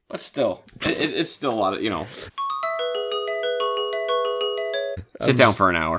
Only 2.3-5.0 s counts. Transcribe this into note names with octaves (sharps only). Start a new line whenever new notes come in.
C#6
D#6
E5 E6
B4
G#4
G#4 D#6
E5
B4
G#4 C#6
G#4
E5
B4 C#6
G#4
G#4
E5
C#5